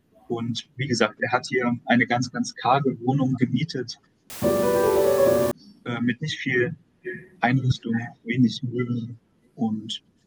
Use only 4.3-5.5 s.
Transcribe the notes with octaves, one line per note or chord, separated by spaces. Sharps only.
E2 B2 G3 D5
B4
G4
A4
D5
C#5
C#5
F#1 B2 D5